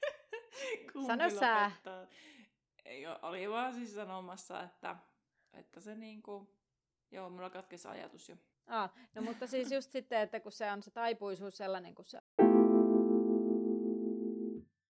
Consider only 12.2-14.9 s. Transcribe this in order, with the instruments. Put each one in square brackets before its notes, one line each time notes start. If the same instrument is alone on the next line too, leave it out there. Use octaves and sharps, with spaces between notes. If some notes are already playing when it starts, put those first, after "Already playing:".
[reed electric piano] A3 B3 E4 F4 G4 A4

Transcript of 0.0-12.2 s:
ne... Sano sä. Ei, oli vaan siis sanomassa, että, että se niinku... Joo, mulla katkesi ajatus jo. Ah, no mutta siis just sitten, että kun se on se taipuisuus sellainen kuin se